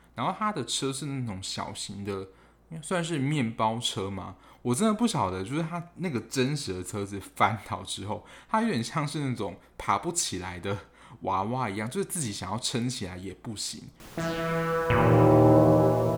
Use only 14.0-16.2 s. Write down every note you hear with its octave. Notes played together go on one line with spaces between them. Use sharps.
E3
D#2 A#2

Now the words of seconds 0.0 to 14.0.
然后他的车是那种小型的，算是面包车吗？我真的不晓得，就是他那个真实的车子翻倒之后，他有点像是那种爬不起来的娃娃一样，就是自己想要撑起来也不行。